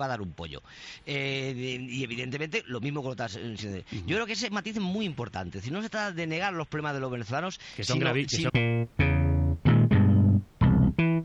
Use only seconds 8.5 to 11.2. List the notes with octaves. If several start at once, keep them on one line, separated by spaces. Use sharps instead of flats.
A#2
E2 C#3
G2 A#2 D#3 G#3
G2 B2 G#3
E1 C2
E3